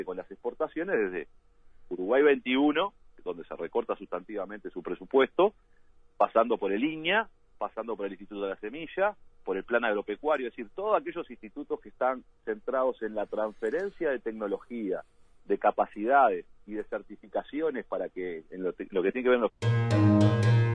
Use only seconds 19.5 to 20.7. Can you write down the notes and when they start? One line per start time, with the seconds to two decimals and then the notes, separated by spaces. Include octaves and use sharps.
19.62 A#2
19.91 G#2
20.21 A#2
20.43 A#2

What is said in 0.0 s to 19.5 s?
con las exportaciones, desde Uruguay 21, donde se recorta sustantivamente su presupuesto, pasando por el INEA, pasando por el Instituto de la Semilla, por el Plan Agropecuario, es decir, todos aquellos institutos que están centrados en la transferencia de tecnología, de capacidades y de certificaciones para que, en lo, que tiene que ver en lo